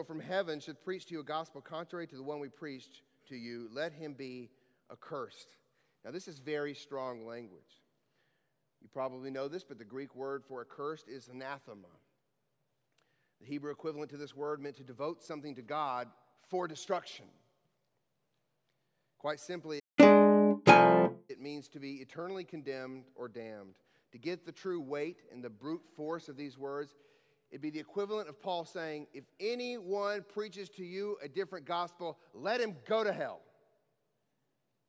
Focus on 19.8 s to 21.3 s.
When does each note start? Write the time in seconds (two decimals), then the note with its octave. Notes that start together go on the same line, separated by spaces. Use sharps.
20.00 G#3 D4
20.67 C2 F3 A3 G#5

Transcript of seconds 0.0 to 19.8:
from heaven should preach to you a gospel contrary to the one we preached to you, let him be accursed. Now, this is very strong language. You probably know this, but the Greek word for accursed is anathema. The Hebrew equivalent to this word meant to devote something to God for destruction. Quite simply,